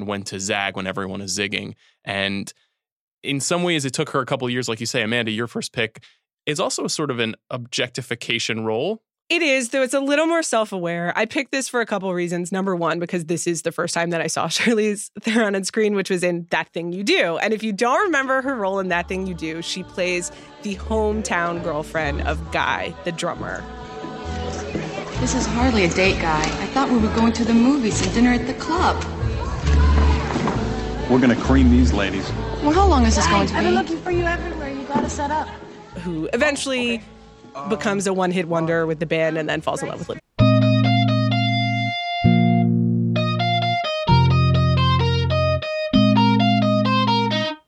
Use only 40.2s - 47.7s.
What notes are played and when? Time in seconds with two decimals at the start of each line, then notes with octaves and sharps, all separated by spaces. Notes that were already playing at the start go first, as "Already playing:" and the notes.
40.40 A#2 G#3 C4 D#5
40.63 D#5
40.86 F5
41.09 D#5
41.32 F5
42.24 A#2 F3 A#3
43.16 D#5
43.40 F5
43.62 F5
43.85 D#5
44.08 F2 C3 F3 A#4
44.31 D#5
44.55 D#5
44.77 C5
45.01 A#4
45.31 D#5
45.63 D#5
45.93 A#2 G#3 C4 D#5
46.17 A#4
46.40 F5
46.62 D#5
46.86 C5
47.08 A#4
47.32 D#4